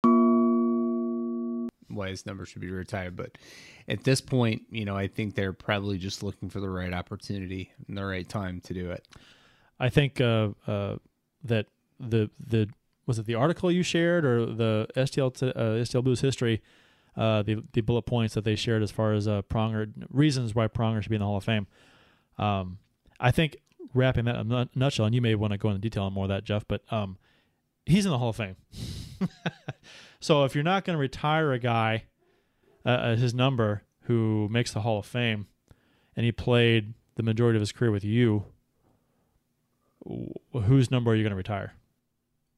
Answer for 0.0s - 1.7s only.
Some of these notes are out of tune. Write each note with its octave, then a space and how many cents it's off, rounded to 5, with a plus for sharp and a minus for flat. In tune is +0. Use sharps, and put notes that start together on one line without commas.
A#3 +30 F4 +0 C#6 +40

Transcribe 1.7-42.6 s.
why his number should be retired. But at this point, you know, I think they're probably just looking for the right opportunity and the right time to do it. I think uh, uh, that the the was it the article you shared or the STL t- uh, STL Blues history, uh, the the bullet points that they shared as far as uh, Pronger reasons why Pronger should be in the Hall of Fame. Um, I think wrapping that in a nutshell, and you may want to go into detail on more of that, Jeff, but um, he's in the Hall of Fame. so if you're not going to retire a guy, uh, uh, his number who makes the Hall of Fame, and he played the majority of his career with you whose number are you going to retire?